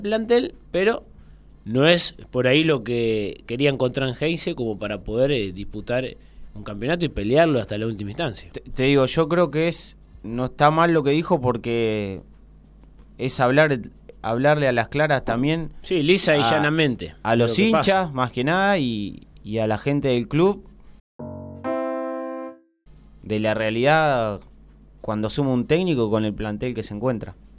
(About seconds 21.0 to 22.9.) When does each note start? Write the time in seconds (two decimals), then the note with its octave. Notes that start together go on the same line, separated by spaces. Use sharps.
21.19 F#1
21.64 C4 E4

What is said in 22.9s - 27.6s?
de la realidad cuando suma un técnico con el plantel que se encuentra.